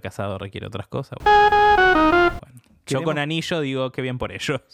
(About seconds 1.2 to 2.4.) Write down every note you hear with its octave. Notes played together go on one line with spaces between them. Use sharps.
G#4
G#4
F#4
D#4
F4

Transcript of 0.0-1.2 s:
casado requiere otras cosas.